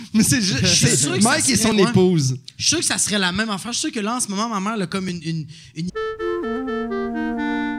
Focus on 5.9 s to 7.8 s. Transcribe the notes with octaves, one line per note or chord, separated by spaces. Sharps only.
A4
F4 A4
A#3 A4
C4
A#3 A4
G4
D#4
D4